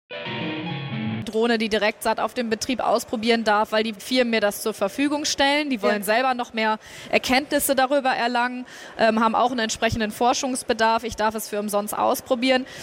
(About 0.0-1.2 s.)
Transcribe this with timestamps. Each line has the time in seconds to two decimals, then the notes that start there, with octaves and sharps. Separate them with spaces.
0.11 B4 D5 E5
0.25 A2 C3 F3 F#4 A#5
0.41 F3 D#4 A#4 B4
0.66 C#3 G#5
0.90 C3 A3 A4
1.06 A2 F3 G#3